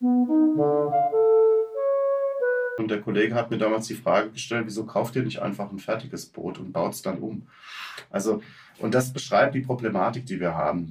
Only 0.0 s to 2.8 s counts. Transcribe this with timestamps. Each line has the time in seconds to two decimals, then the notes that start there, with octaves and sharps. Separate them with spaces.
0.01 B3
0.28 D#4
0.55 D3
0.91 F5
1.11 A4
1.75 C#5
2.40 B4